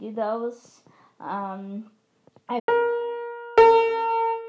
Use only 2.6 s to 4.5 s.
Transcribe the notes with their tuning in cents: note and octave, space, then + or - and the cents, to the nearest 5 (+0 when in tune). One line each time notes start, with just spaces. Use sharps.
A#4 +25
A#4 -40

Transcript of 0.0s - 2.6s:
do those. Um, I